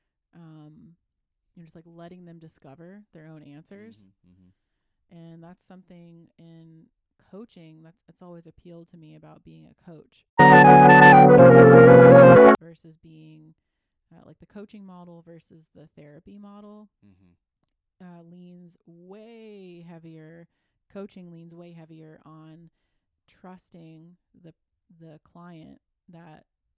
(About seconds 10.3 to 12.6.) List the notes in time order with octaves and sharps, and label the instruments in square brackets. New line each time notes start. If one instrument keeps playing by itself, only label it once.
[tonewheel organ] D3 F#3 B3 [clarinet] A#5
[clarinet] A5
G#5
A5
A5
G5
B4
[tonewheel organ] C3 F3 A#3 C#4 [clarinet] C5
[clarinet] A#4
A4
A#4
B4
C#5
C5
[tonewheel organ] A3 C#4 F#4 [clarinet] B4